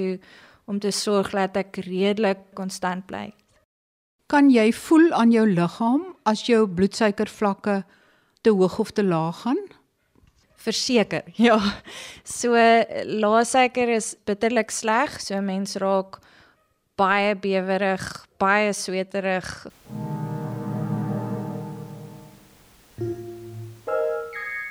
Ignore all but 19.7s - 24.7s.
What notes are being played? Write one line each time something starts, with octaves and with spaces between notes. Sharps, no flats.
B2 D3 D#3 G3 G#3
A2 F4
A#4 C5 D#5 G#5 E6 F6
D#6 G#6 A#6 C7 C#7